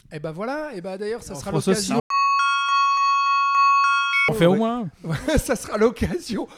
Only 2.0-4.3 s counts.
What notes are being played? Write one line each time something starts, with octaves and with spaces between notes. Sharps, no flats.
C#6
F6
C#6
C#6
C#6
C#6
F6
C#7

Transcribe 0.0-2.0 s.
Et ben voilà, et ben d'ailleurs ça En sera aussi, Ça l'occasion.